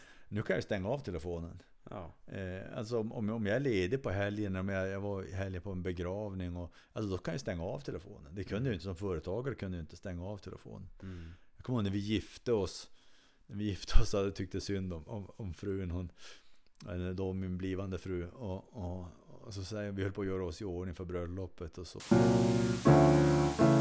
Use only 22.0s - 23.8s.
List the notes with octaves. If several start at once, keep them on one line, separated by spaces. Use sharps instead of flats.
C2 A#2 F#3
D2 D3 F3 A3 C#4
C#3 E3 A3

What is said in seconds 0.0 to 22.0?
Nu kan jag stänga av telefonen. Ja. Eh, alltså om, om jag är ledig på helgen, om jag, jag var helgen på en begravning, och, alltså då kan jag stänga av telefonen. Det kunde jag inte som företagare, kunde jag inte stänga av telefonen. Mm. Jag kommer ihåg när vi gifte oss. När vi gifte oss hade jag tyckte synd om, om, om frun. Hon, eller då min blivande fru. Och, och, och så säger vi höll på att göra oss i ordning för bröllopet och så.